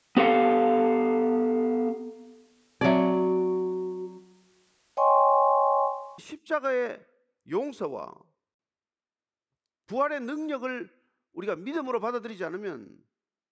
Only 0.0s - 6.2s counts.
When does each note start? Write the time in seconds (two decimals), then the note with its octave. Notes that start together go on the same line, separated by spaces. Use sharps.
0.17 B3 G4 A4 F5
2.81 F#3 C4 F#4 C#5 D5 E5
4.97 C#5 D#5 G5 G#5 C6 C#6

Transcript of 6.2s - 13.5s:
십자가의 용서와 부활의 능력을 우리가 믿음으로 받아들이지 않으면